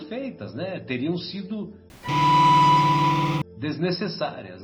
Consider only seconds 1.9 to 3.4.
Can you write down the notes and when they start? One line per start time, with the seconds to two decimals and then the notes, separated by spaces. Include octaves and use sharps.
2.08 D3 E3 B5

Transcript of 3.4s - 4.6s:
desnecessárias,